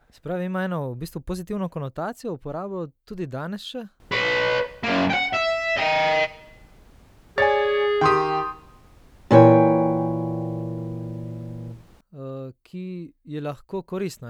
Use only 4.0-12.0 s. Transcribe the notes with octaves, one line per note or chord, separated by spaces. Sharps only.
B4 C#5
F#2 A#3
F#5 G5
E5
D#5 G5
G#4 C#5 D5 G#5 A6 C#7
D#3 G4 G5 C6 D#6
A#2 E3 C#5 G5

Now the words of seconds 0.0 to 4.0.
Spravi, ima eno v bistvu pozitivno konotacijo, uporabo tudi danes še.